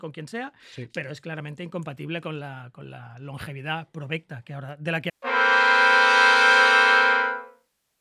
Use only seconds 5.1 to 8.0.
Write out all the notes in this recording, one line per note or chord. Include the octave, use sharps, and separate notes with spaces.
A#3 C4 A4 B4 C5